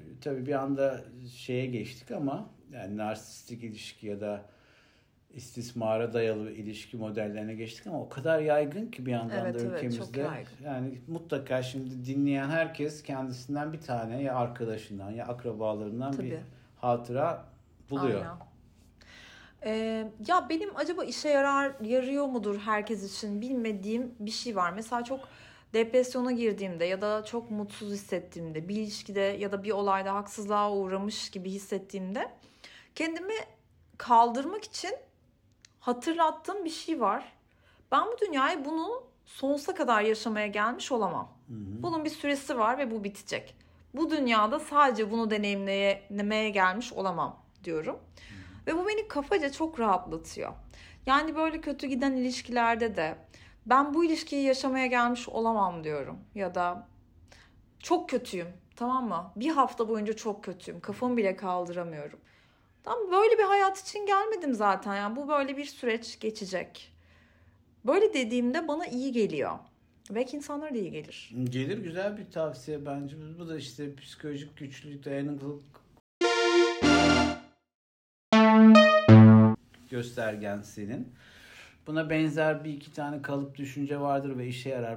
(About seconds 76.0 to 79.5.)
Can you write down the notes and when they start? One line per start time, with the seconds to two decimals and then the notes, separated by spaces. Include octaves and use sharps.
76.21 F4 A#4
76.82 E2 B2 D4 F5 F6
78.33 A3
78.75 D#5
79.08 A2